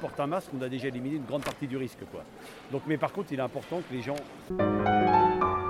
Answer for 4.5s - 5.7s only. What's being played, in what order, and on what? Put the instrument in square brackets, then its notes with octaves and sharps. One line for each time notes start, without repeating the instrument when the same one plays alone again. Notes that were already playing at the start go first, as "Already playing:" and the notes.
Already playing: [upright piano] F#3
G#2 D5
G#2
F#5
F#3
G#5
A5
F#3
F#2 D6